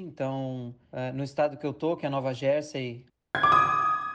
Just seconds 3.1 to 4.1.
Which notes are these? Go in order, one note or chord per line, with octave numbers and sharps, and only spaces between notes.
G#6
D6
D#6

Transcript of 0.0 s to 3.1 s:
então, é, no estado que eu tô, que é Nova Jersey,